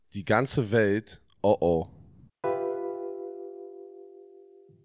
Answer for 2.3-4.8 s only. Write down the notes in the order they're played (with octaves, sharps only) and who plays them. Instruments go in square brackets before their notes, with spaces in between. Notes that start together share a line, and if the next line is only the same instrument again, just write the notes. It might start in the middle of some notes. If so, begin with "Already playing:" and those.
[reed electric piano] F4 G4 B4 E5 F5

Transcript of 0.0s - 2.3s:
die ganze Welt, oh oh,